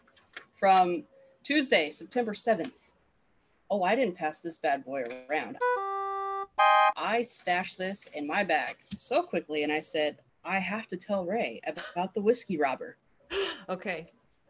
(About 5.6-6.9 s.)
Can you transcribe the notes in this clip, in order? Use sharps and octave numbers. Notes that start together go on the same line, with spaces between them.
B4
G4
D#5 G5 G#5 C6